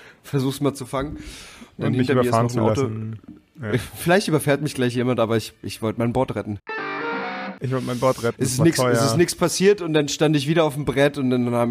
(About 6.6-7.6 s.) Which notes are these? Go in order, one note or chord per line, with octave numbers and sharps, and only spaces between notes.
A4
D3 G4
A#4
G3 C4
F#5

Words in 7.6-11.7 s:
Ich wollte mein Board retten. Es ist nichts, teuer. es ist nichts passiert und dann stand ich wieder auf dem Brett und dann haben